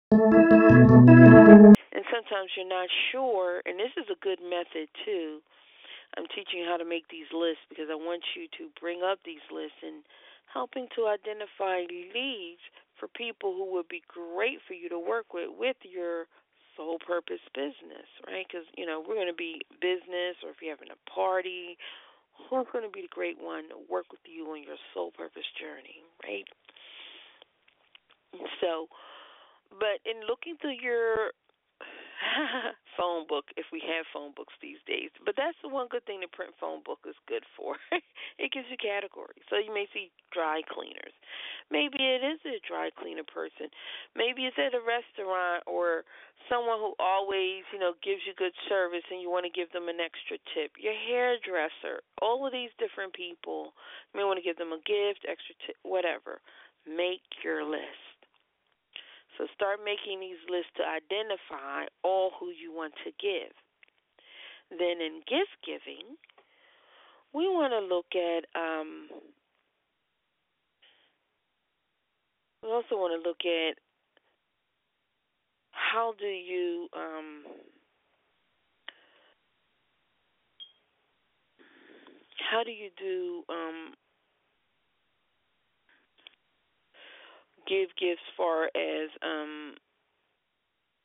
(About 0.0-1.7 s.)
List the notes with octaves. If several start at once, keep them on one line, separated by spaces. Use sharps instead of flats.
A3
E4
A3
B2
B2
E4
A3
G#3